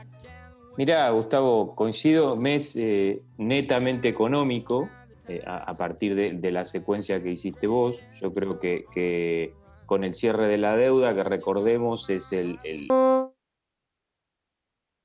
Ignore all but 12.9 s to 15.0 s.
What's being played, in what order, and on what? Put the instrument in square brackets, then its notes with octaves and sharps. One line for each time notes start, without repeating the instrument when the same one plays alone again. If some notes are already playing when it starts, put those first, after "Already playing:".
Already playing: [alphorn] C4